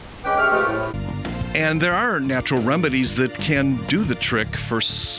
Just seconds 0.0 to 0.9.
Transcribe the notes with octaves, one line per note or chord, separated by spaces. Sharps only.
G#3 C#4 B4 G5 D6
G4 G#4 E5 C#6 F6
F3 G#3 A3 G4 B4 D#5
A2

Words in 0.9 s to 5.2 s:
and there are natural remedies that can do the trick for